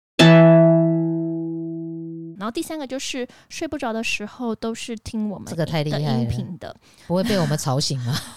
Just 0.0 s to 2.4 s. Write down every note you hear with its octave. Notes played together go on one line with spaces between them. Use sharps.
E3 E5 A5